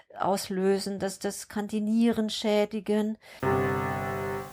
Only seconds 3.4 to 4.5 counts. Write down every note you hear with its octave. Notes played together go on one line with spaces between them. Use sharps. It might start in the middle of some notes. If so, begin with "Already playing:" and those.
G1 C3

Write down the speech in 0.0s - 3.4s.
auslösen. Das, das kann die Nieren schädigen